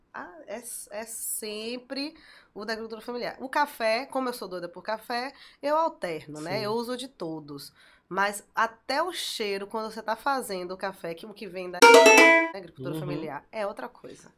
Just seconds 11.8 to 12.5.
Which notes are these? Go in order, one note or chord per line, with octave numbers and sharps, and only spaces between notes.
A#4
E5
A4
E4